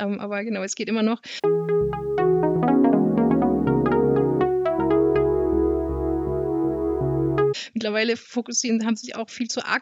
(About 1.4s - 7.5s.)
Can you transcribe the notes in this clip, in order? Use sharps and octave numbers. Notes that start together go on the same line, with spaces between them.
E3 G#4
G#4
C#2
G#4
E3 F#4
D#4
E3
B3
C#4
A#3
E3 G#3
A#3
E3 C#4
B3
C#3 A#4
G#4
A#4
C#3
G#4
C#2 F#4
E4
C#2 A#4
G#4
C#2 G#4
C#2
C#2
C#2
C#2
C#3
G#4